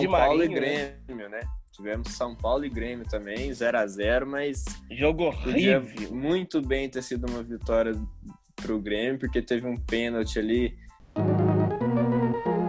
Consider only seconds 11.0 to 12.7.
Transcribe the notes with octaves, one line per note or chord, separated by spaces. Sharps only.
G#2 D#3 F#3 D#4
D4
F4
D#4
D#4
G#4
B2 A#3 B4
D5
B4
A#4
A#4
F3 G#3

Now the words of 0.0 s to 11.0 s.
Paulo Marinho, e Grêmio, né? Tivemos São Paulo e Grêmio também, 0 a 0 mas Jogo horrível. muito bem ter sido uma vitória pro Grêmio, porque teve um pênalti ali